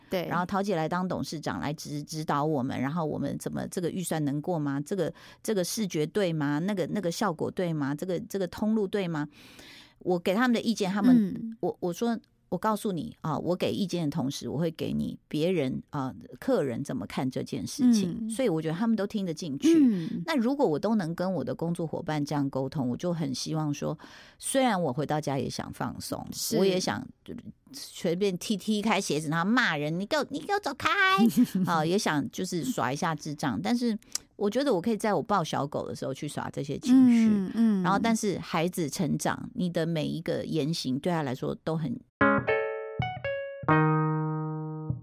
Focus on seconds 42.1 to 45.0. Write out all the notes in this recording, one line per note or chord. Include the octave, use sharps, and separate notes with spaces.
G#3 C#4
A4 C#5 D#5 G5
F#5
C#5
D#3 D#4 D#5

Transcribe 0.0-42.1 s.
对，然后陶姐来当董事长来指指导我们，然后我们怎么这个预算能过吗？这个这个视觉对吗？那个那个效果对吗？这个这个通路对吗？我给他们的意见，他们我我说我告诉你啊，我给意见的同时，我会给你别人啊客人怎么看这件事情，所以我觉得他们都听得进去。那如果我都能跟我的工作伙伴这样沟通，我就很希望说，虽然我回到家也想放松，我也想。随便踢踢开鞋子，然后骂人，你给我，你给我走开！啊，也想就是耍一下智障，但是我觉得我可以在我抱小狗的时候去耍这些情绪，嗯，然后但是孩子成长，你的每一个言行对他来说都很。